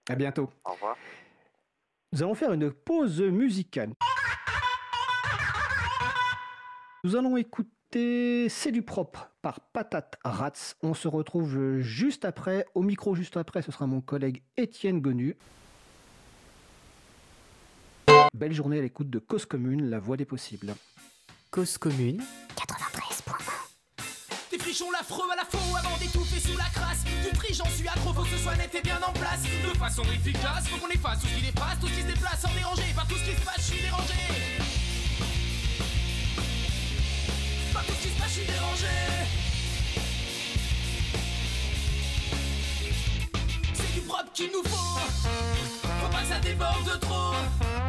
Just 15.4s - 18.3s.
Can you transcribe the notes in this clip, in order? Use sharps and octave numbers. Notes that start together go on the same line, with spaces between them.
D3 C5 F#5 C6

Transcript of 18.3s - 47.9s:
Belle journée à l'écoute de Cause Commune, la voix des possibles. Cause commune, Des frichons l'affreux à la faux avant d'étouffer sous la crasse Du tri j'en suis accro, faut que ce soit net et bien en place De façon efficace, faut qu'on efface tout ce qui dépasse Tout ce qui se déplace sans déranger, par tout ce qui se passe je suis dérangé C'est du propre qu'il nous faut. Faut pas que ça déborde trop.